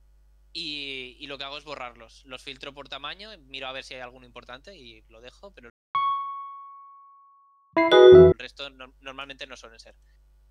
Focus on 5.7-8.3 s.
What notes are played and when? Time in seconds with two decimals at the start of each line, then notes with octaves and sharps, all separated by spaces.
5.95 C#6
7.77 E4 C7
7.92 F#4 G#4 B4 D#5
8.12 F2 E3 E5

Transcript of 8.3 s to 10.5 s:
el resto normalmente no suelen ser.